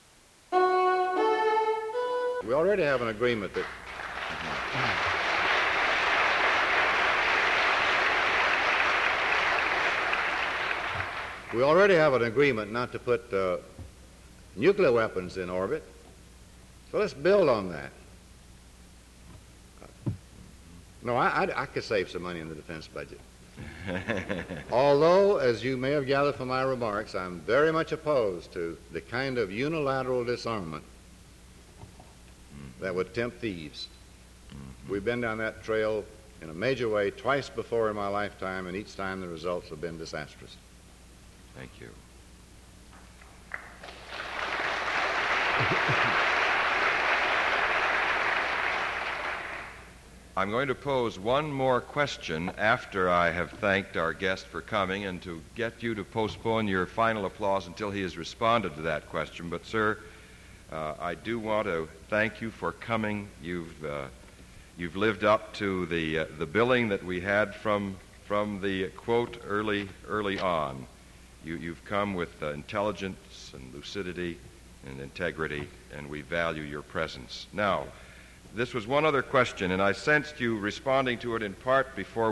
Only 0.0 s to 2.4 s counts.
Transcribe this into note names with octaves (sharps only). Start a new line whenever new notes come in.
F#4
A4
B4